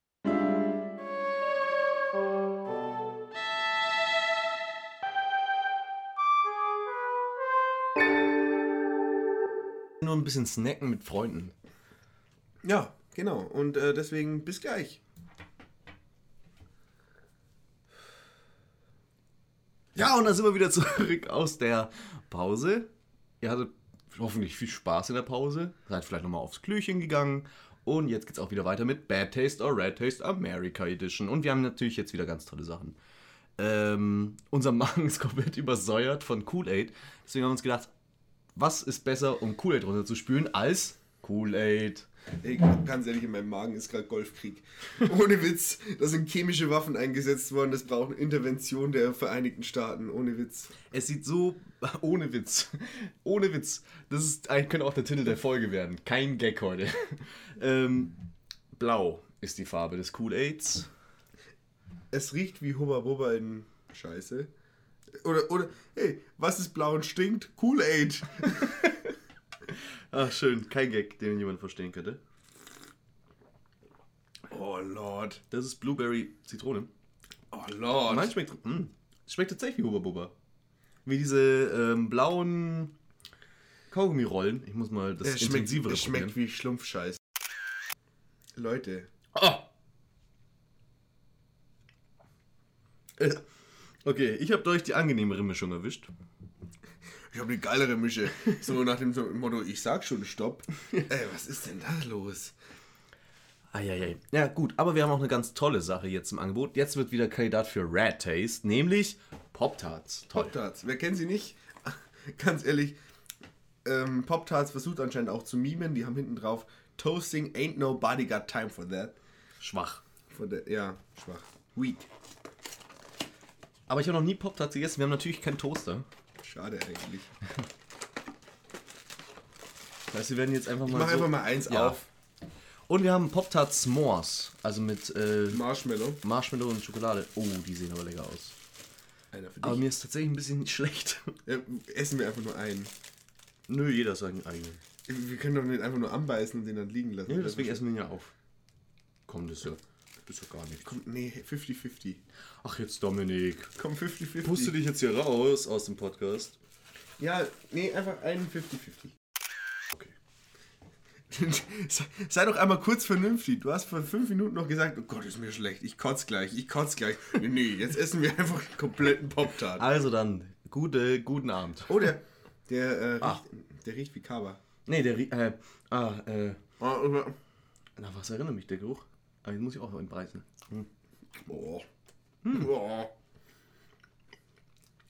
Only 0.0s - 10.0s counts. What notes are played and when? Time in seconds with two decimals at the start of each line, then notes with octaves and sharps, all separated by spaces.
0.24 G3 G#3 D4 F4 E5
1.03 C#5
1.42 D5
2.14 G3
2.67 B2 A4
3.33 E5 A5
5.03 G5
6.18 D6
6.46 G#4
6.87 B4
7.39 C5
7.96 D4 G4 A4 A6 C#7 D#7